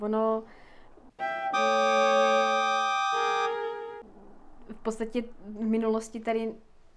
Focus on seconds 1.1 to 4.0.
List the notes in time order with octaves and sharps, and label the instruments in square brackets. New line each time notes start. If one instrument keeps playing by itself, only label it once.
[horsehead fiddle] E5 G5
[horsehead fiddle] A3 C#5 [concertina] G5 D6 D#6
[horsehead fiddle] G#4 A#4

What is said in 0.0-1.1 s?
Ono